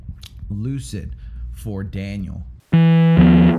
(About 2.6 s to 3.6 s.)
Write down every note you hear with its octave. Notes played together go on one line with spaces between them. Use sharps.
E3
D#2 F3 F#3 B3